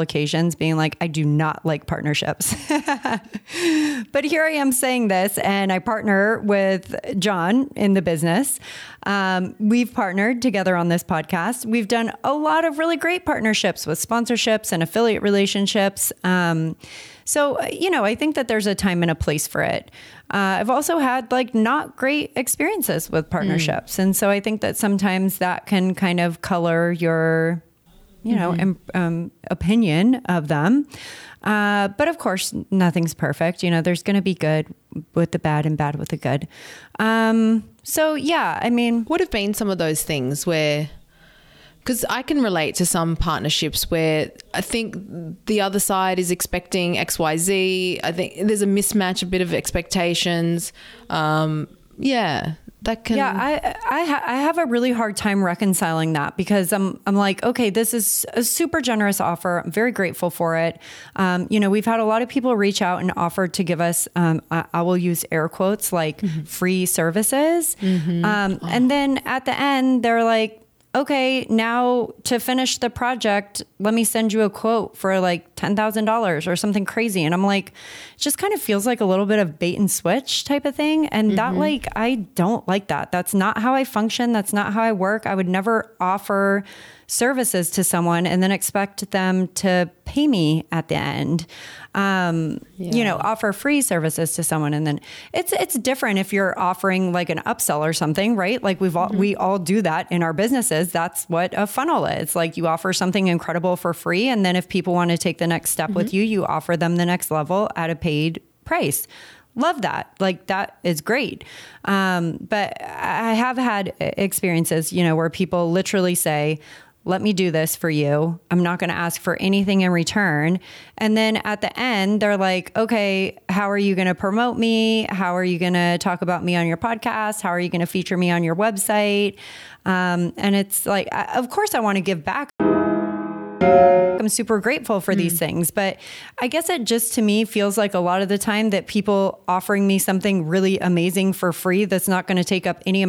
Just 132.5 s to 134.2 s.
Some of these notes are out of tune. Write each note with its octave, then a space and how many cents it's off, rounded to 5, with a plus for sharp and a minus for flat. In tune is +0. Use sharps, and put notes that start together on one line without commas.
E3 +35 G#3 -20 D#4 +30
F#3 -10 F5 +5